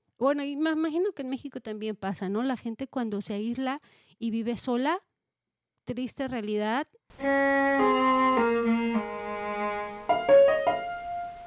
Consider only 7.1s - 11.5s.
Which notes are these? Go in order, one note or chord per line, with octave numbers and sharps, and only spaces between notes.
C#4
C4 G#4
A#3 A#4
A#3
G#3
F5
C#5
D#5
F5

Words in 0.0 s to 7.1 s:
bueno, y me imagino que en México también pasa, ¿no? La gente cuando se aísla y vive sola, triste realidad,